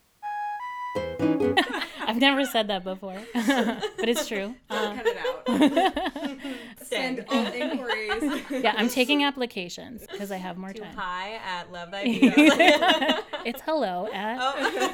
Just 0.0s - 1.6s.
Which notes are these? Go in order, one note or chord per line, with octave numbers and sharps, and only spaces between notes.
G#5
B5
E2 C5
E3 C#4 D#4
F#2 B3 G#4